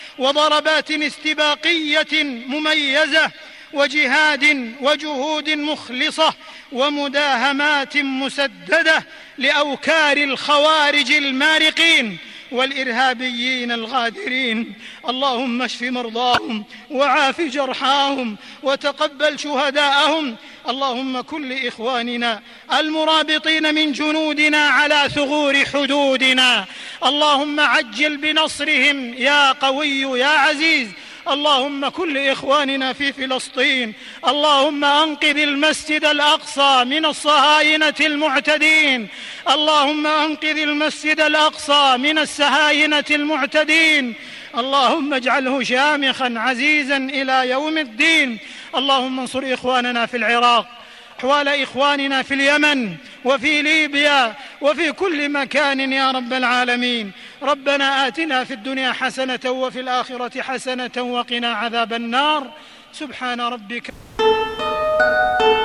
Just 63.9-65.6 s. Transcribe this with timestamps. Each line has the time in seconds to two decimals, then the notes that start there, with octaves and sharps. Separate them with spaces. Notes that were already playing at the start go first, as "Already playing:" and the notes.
64.19 A4
64.59 D#5
65.00 F#5
65.40 A4